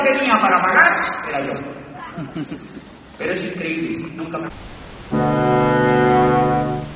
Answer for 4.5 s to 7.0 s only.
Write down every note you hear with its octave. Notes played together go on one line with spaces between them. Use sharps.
D2 B2 F#4